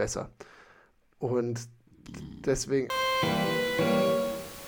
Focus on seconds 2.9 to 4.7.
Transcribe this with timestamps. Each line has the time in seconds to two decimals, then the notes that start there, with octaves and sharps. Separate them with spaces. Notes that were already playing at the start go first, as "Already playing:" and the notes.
Already playing: C5
3.22 E3 G3 A#3 B4
3.79 E3 G3 A#3 C#5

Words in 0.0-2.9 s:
besser. Und deswegen,